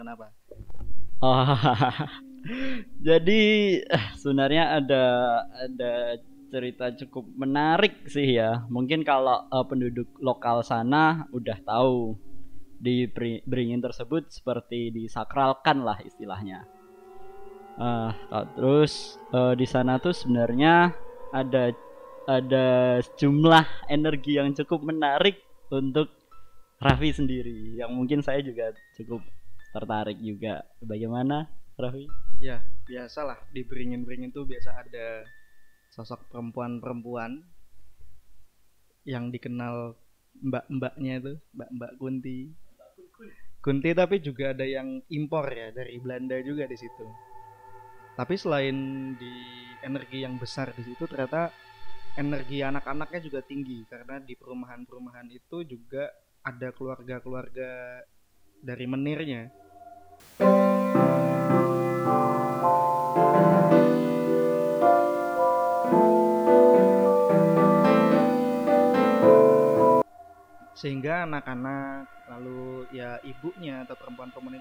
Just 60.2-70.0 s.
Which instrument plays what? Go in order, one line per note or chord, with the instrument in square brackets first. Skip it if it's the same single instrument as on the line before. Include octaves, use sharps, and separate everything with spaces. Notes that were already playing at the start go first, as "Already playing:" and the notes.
[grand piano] G3 B3 [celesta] C5 G5 C6
[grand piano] C3 E3 [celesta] C5 G5 C6
[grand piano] C3 [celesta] F4 C5 G5 D6
[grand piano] B2 D3 [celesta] F4 C5 G5 D6
[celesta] G4 C5 F5 A5 C6
[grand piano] D3 F3 [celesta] G4 C5 F5 A5 C6
[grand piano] E3 G3
E3 G3
[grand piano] B3 D4 [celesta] E4 G4 B4 D5
[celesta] E4 G4 B4 D5
[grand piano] D4 F4 [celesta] C5 F5 B5 D6
[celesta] C5 F5 B5 D6
[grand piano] B3
[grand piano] F3 A3 [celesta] F4 B4 E5 A5
[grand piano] B3 D4 [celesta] F4 B4 E5 A5
[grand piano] G3 B3
[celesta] B4 D5 A5 D6
[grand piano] E3 G3
[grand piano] G3 B3 [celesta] B4 D5 A5 D6
[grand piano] A3 C4
[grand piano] B3 D4 [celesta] E4 B4 D5 G5
[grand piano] B3 D4 [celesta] E4 B4 D5 G5
[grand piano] A3 C4
[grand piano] B2 D3 [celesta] E4 A4 C5 E5 B5
[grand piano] B2 [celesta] E4 A4 C5 E5 B5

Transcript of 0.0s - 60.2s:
kenapa? Oh, jadi eh, sebenarnya ada ada cerita cukup menarik sih ya. Mungkin kalau uh, penduduk lokal sana udah tahu di beringin tersebut seperti disakralkan lah istilahnya. Ah, kal- terus eh, di sana tuh sebenarnya ada ada sejumlah energi yang cukup menarik untuk Raffi sendiri yang mungkin saya juga cukup tertarik juga. Bagaimana Raffi? Ya, biasalah di beringin-beringin tuh biasa ada sosok perempuan-perempuan yang dikenal mbak-mbaknya itu, mbak-mbak Kunti. Kunti tapi juga ada yang impor ya dari Belanda juga di situ. Tapi selain di energi yang besar di situ ternyata energi anak-anaknya juga tinggi karena di perumahan-perumahan itu juga ada keluarga-keluarga dari menirnya.